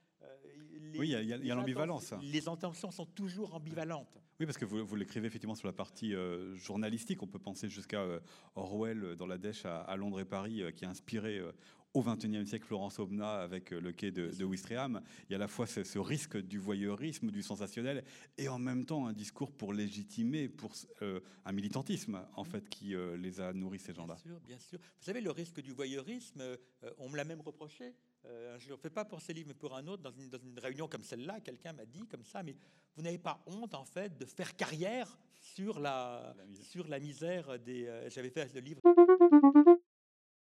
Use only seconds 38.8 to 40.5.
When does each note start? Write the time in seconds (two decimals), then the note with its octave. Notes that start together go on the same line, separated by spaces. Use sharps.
38.85 F4
38.97 F4
39.08 F#4
39.20 F4
39.32 D4
39.43 C#4
39.55 D4
39.66 F4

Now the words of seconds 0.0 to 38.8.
euh, oui, il y a, l'ambivalence. Les intentions sont toujours ambivalentes. Oui, parce que vous, vous l'écrivez effectivement sur la partie journalistique. On peut penser jusqu'à Orwell dans la Dèche à, Londres et Paris, qui a inspiré au XXIe siècle, Florence Aubenas avec euh, le quai de, de Ouistreham. Il y a à la fois ce, risque du voyeurisme, du sensationnel, et en même temps un discours pour légitimer, pour euh, un militantisme en fait qui euh, les a nourris ces gens-là. Bien sûr, bien sûr. Vous savez, le risque du voyeurisme, on me l'a même reproché. je ne le fais pas pour ce livre, mais pour un autre, dans une, dans une réunion comme celle-là, quelqu'un m'a dit comme ça, mais vous n'avez pas honte en fait de faire carrière sur la, sur la misère des. Euh, j'avais fait le livre,